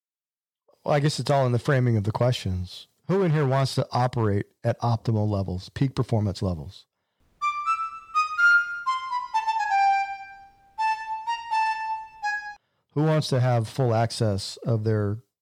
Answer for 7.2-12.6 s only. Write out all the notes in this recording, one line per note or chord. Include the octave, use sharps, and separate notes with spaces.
D6
E6
D#6
F6
C6
B5
A5
A5
G#5
G5
A5
A#5
A5
G#5